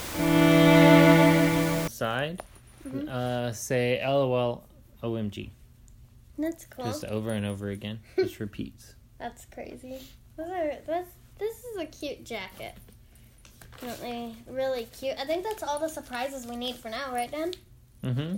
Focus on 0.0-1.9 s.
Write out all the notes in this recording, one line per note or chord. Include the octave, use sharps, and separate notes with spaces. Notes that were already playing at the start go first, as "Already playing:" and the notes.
E3 D4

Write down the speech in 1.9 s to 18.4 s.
side Mhm. uh, say LOL OMG. That's cool. Just over and over again. Just repeats. That's crazy. Those are that's this is a cute jacket. Really, really cute. I think that's all the surprises we need for now, right, Dad? Mm-hmm.